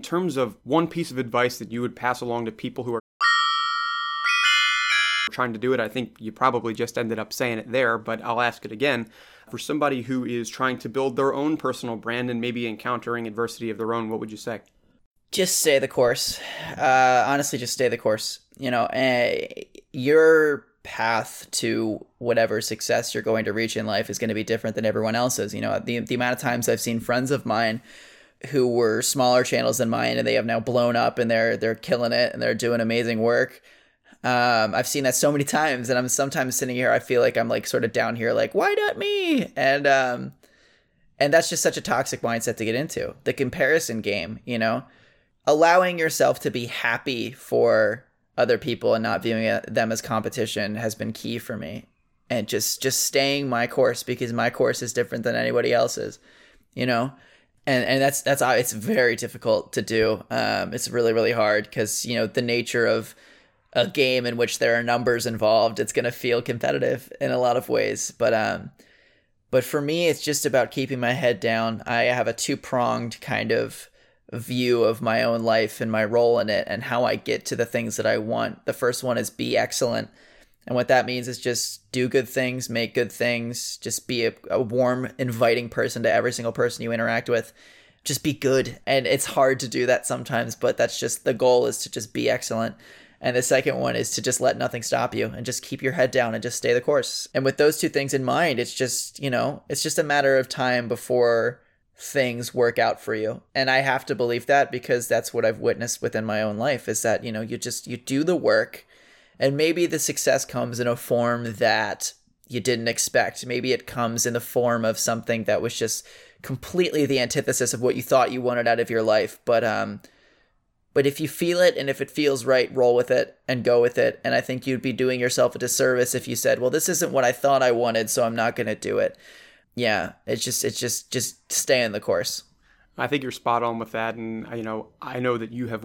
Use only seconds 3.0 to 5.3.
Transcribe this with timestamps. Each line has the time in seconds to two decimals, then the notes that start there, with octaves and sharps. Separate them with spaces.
3.21 D6 E6 F6 A#6
4.25 F6 B6 C#7 D#7
4.43 F6 F#6 A6 C7 F#7 G7
4.89 G#6 C#7 D7 G7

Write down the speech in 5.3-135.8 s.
trying to do it, I think you probably just ended up saying it there, but I'll ask it again. For somebody who is trying to build their own personal brand and maybe encountering adversity of their own, what would you say? just stay the course. Uh, honestly, just stay the course. You know, uh, your path to whatever success you're going to reach in life is going to be different than everyone else's. You know, the the amount of times I've seen friends of mine who were smaller channels than mine and they have now blown up and they're they're killing it and they're doing amazing work. Um, I've seen that so many times, and I'm sometimes sitting here. I feel like I'm like sort of down here, like why not me? And um, and that's just such a toxic mindset to get into. The comparison game, you know allowing yourself to be happy for other people and not viewing them as competition has been key for me. And just just staying my course because my course is different than anybody else's you know? And and that's that's it's very difficult to do. Um, it's really really hard because you know the nature of a game in which there are numbers involved it's going to feel competitive in a lot of ways. But um but for me it's just about keeping my head down. I have a two pronged kind of view of my own life and my role in it and how I get to the things that I want. The first one is be excellent. And what that means is just do good things, make good things, just be a, a, warm, inviting person to every single person you interact with. Just be good. And it's hard to do that sometimes, but that's just the goal is to just be excellent. And the second one is to just let nothing stop you and just keep your head down and just stay the course. And with those two things in mind, it's just, you know, it's just a matter of time before things work out for you. And I have to believe that because that's what I've witnessed within my own life is that, you know, you just you do the work and maybe the success comes in a form that you didn't expect. Maybe it comes in the form of something that was just completely the antithesis of what you thought you wanted out of your life. But um but if you feel it and if it feels right, roll with it and go with it. And I think you'd be doing yourself a disservice if you said, "Well, this isn't what I thought I wanted, so I'm not going to do it." Yeah, it's just it's just just stay in the course. I think you're spot on with that, and you know I know that you have